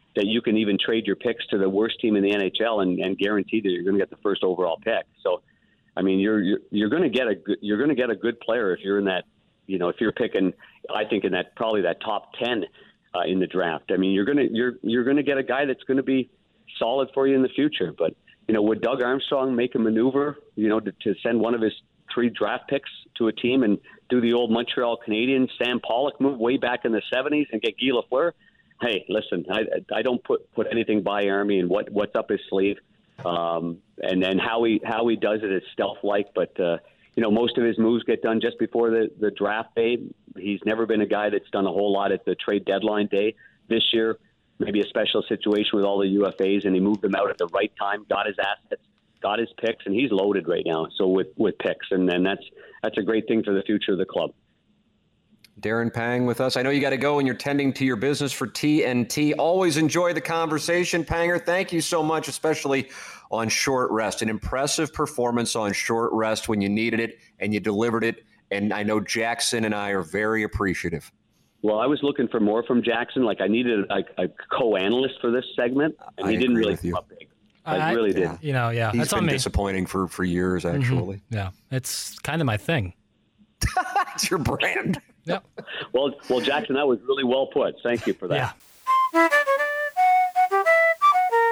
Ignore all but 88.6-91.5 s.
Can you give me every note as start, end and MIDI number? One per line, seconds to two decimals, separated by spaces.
88.87 89.05 84
89.13 89.26 64
89.31 89.42 74
89.46 89.56 73
89.58 89.88 74
89.96 90.23 78
90.35 90.44 78
90.51 90.61 67
90.65 90.92 76
91.01 91.11 86
91.13 91.30 78
91.31 91.49 70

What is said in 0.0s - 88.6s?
that you can even trade your picks to the worst team in the NHL and, and guarantee that you're going to get the first overall pick. So I mean, you're you're, you're going to get a good, you're going to get a good player if you're in that. You know, if you're picking, I think in that probably that top ten uh, in the draft. I mean, you're gonna you're you're going to get a guy that's going to be solid for you in the future. But you know, would Doug Armstrong make a maneuver? You know, to, to send one of his three draft picks to a team and do the old Montreal Canadiens Sam Pollock move way back in the '70s and get Guy Lafleur? Hey, listen, I I don't put put anything by Army and what what's up his sleeve. Um, and then how he how he does it is stealth like, but uh, you know most of his moves get done just before the the draft day. He's never been a guy that's done a whole lot at the trade deadline day. This year, maybe a special situation with all the UFAs, and he moved them out at the right time, got his assets, got his picks, and he's loaded right now. So with with picks, and then that's that's a great thing for the future of the club. Darren Pang with us. I know you got to go and you're tending to your business for TNT. Always enjoy the conversation, Panger. Thank you so much, especially on short rest. An impressive performance on short rest when you needed it and you delivered it. And I know Jackson and I are very appreciative. Well, I was looking for more from Jackson. Like I needed a, a co-analyst for this segment, and he didn't really come up big. I, I really did. You know, yeah, he's that's been disappointing for for years. Mm-hmm. Actually, mm-hmm. yeah, it's kind of my thing. it's your brand. Yep. Well, well, Jackson, that was really well put. Thank you for that.